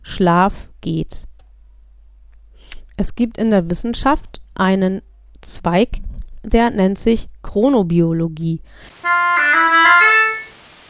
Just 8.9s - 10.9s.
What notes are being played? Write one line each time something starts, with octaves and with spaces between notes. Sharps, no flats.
F4
D4
E4
E4
F4
A4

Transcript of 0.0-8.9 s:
Schlaf geht. Es gibt in der Wissenschaft einen Zweig, der nennt sich Chronobiologie.